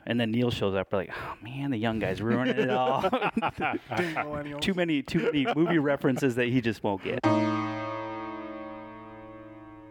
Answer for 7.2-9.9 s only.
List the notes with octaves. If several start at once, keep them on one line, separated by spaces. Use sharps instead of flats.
A2 D#4